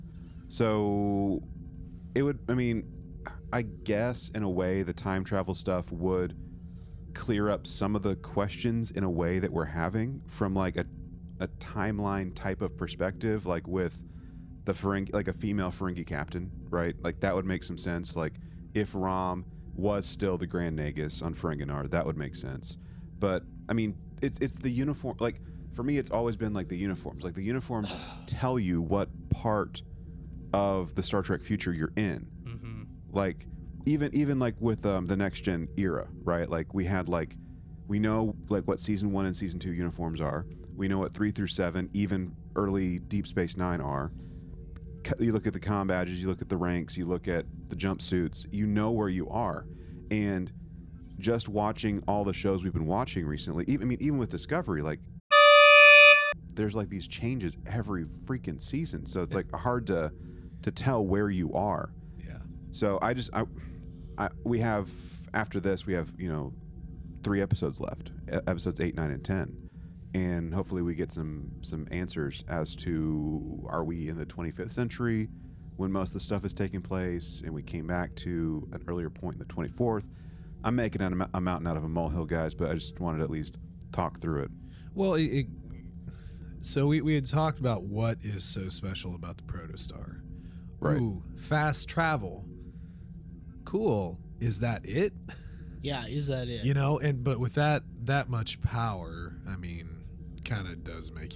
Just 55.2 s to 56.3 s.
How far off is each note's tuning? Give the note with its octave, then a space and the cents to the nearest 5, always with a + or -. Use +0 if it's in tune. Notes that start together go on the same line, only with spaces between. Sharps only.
D5 -10 D#6 +0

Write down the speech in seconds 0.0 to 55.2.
So it would, I mean, I guess in a way the time travel stuff would clear up some of the questions in a way that we're having from like a, a timeline type of perspective, like with the Ferengi, like a female Ferengi captain, right? Like that would make some sense. Like if Rom was still the Grand Nagus on Ferenginar, that would make sense. But I mean, it's it's the uniform. Like for me, it's always been like the uniforms. Like the uniforms tell you what part of the Star Trek future you're in. Mm-hmm. Like even even like with um, the next gen era, right? Like we had like We know like what season one and season two uniforms are. We know what three through seven, even early Deep Space Nine are. You look at the com badges, you look at the ranks, you look at the jumpsuits. You know where you are, and just watching all the shows we've been watching recently. Even I mean, even with Discovery, like